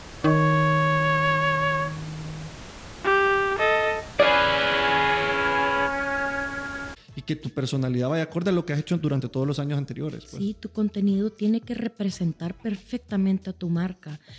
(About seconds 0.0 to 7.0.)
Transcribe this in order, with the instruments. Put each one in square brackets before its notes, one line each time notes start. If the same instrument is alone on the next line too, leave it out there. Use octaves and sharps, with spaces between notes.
[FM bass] D#3 [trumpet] C#5
[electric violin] G4
A4 D#5
[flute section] C#4 F6 G#6 [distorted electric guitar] G#4 B4 [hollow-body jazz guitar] D5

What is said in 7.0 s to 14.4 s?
y que tu personalidad vaya acorde a lo que has hecho durante todos los años anteriores. Pues. Sí, tu contenido tiene que representar perfectamente a tu marca,